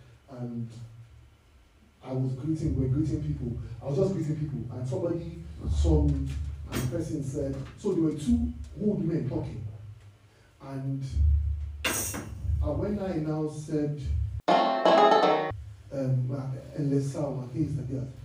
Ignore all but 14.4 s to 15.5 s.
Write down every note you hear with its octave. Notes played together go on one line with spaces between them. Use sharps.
F#3 A3 C4 F4
F#3 A3 C4 E4
G#4
A4
D#3 F#3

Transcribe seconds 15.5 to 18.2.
let's and things like that,